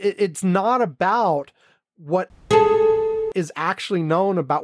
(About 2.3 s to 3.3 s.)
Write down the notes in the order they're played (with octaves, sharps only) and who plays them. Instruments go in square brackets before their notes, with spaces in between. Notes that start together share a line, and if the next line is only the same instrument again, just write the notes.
[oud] G#4 A4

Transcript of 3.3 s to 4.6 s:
is actually known about